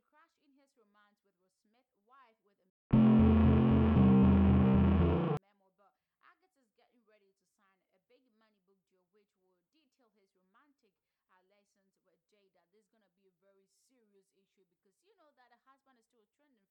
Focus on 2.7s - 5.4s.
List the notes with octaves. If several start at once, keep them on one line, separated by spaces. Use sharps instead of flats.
C3 A3
E2
C3
E2
C3 G3
E2
C3
E2
D3 F3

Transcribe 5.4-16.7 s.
memo, but August is getting ready to sign a big money book deal which will detail his romantic uh, lessons with Jada. This is gonna be a very serious issue because you know that a husband is still trending